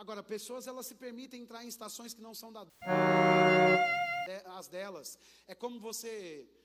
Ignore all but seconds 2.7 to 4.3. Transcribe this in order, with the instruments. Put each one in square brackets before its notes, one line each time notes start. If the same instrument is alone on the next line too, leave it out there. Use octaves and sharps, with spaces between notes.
[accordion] D#2 F#3 [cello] F5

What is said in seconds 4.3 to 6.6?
as delas. É como você